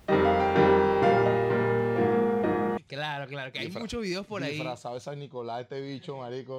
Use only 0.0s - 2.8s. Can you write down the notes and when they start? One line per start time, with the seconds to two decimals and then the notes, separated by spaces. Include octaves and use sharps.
0.08 F2 D#3 G3 D#5
0.25 F5
0.40 G5
0.55 F2 D#3 G3
1.02 A#2 G3 A#3 F5
1.26 D#5
1.50 A#2 G3 A#3
1.96 G#2 F3 A#3
2.43 G#2 F3 A#3 D#5